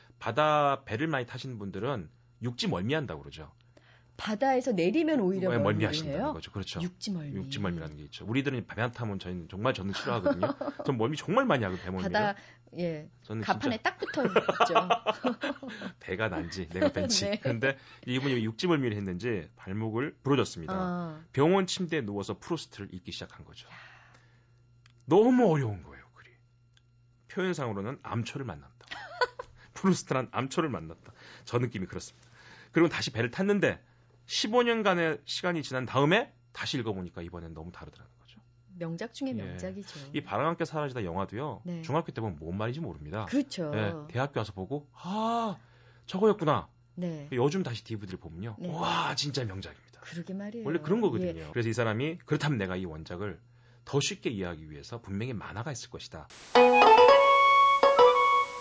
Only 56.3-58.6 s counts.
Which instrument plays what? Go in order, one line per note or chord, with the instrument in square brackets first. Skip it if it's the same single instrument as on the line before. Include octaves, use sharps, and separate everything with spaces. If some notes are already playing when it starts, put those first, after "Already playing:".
[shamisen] B3 [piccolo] G#5
[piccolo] G#5
[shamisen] G#4
[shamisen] A4 [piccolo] A5
[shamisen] B4
[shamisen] C#5 [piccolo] B5
[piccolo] C#6
[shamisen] C#5
[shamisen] B4 [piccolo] E6
[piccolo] D6
C#6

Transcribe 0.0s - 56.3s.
바다 배를 많이 타시는 분들은 육지 멀미한다고 그러죠. 바다에서 내리면 오히려 멀미하신다는. 거죠. 그렇죠. 육지 멀미. 육지 멀미라는 게 있죠. 우리들은 배만 타면 저희는 정말 저는 싫어하거든요. 전 멀미 정말 많이 하고 배 멀미. 바다 예 저는 갑판에 진짜 딱 붙어 있죠. 배가 난지 내가 밴지. 네. 근데 이분이 육지 멀미를 했는지 발목을 부러졌습니다. 아, 병원 침대에 누워서 프루스트를 읽기 시작한 거죠. 너무 어려운 거예요, 글이. 표현상으로는 암초를 만났다. 프루스트란 암초를 만났다. 저 느낌이 그렇습니다. 그리고 다시 배를 탔는데 15년간의 시간이 지난 다음에 다시 읽어보니까 이번엔 너무 다르더라는 거죠. 명작 중에 예. 명작이죠. 이 바람 함께 사라지다 영화도요. 네. 중학교 때 보면 뭔 말인지 모릅니다. 그렇죠. 예, 대학교 와서 보고 아 저거였구나. 네. 요즘 다시 DVD를 보면요. 네. 와 진짜 명작입니다. 그러게 말이에요. 원래 그런 거거든요. 예. 그래서 이 사람이 그렇다면 내가 이 원작을 더 쉽게 이해하기 위해서 분명히 만화가 있을 것이다.